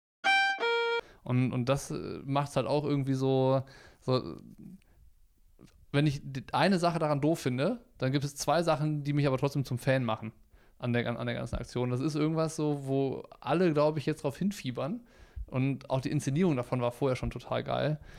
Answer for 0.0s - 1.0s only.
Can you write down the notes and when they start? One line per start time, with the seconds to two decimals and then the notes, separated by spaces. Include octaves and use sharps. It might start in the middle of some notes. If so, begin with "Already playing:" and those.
0.25 G5
0.60 A#4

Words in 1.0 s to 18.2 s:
Und, und das macht es halt auch irgendwie so, so wenn ich eine Sache daran doof finde, dann gibt es zwei Sachen, die mich aber trotzdem zum Fan machen an der, an der ganzen Aktion. Das ist irgendwas so, wo alle, glaube ich, jetzt drauf hinfiebern. Und auch die Inszenierung davon war vorher schon total geil.